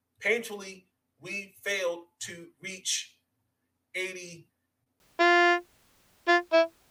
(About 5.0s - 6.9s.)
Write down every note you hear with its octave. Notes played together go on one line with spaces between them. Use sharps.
F4
F4
E4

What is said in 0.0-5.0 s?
painfully, we failed to reach 80